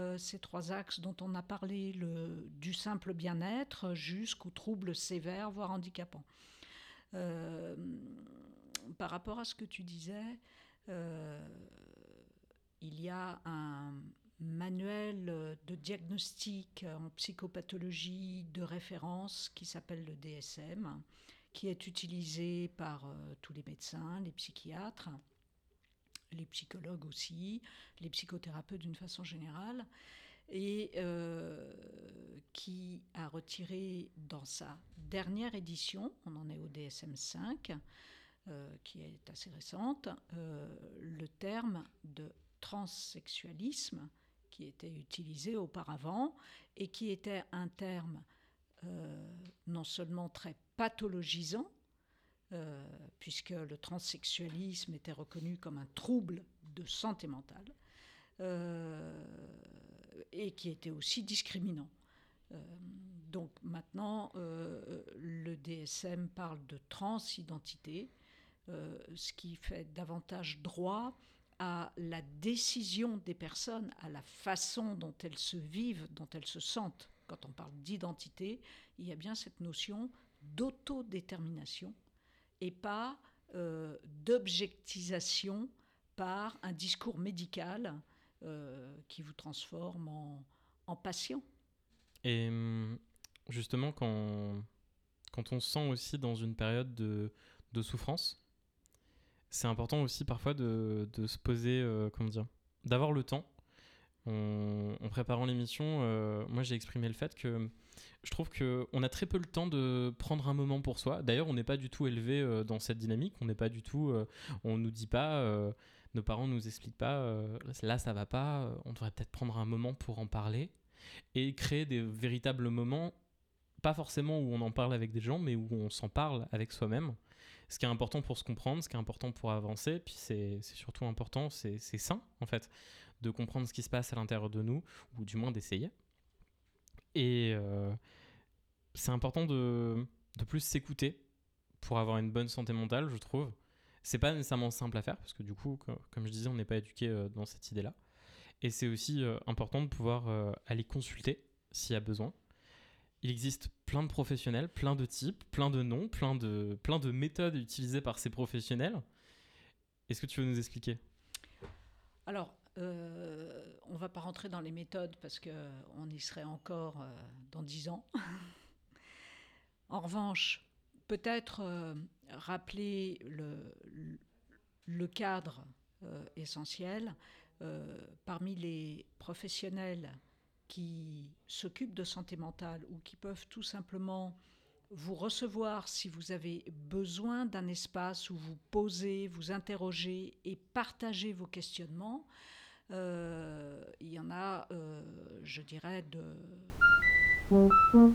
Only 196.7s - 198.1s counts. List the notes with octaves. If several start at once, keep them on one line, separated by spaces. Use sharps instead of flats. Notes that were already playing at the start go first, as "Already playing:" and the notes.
F6
B6
G3
E6
A#3